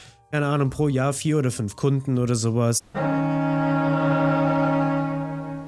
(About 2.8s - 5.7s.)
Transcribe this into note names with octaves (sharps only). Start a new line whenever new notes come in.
D#3 C#4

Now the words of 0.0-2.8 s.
keine Ahnung, pro Jahr vier oder fünf Kunden oder sowas.